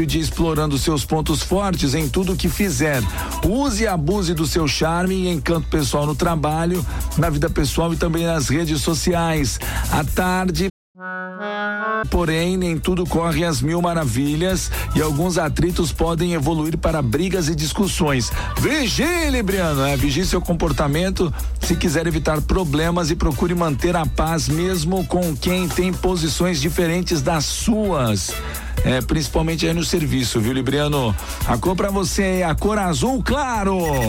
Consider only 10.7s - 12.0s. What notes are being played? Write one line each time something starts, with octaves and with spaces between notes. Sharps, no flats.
F#3
G#3
A3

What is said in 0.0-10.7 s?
o dia explorando seus pontos fortes em tudo que fizer. Use e abuse do seu charme e encanto pessoal no trabalho, na vida pessoal e também nas redes sociais. À tarde,